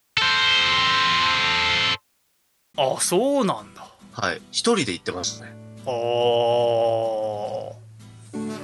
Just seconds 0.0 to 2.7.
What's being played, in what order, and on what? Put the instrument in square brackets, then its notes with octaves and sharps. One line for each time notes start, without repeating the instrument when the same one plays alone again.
[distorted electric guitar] A4 C5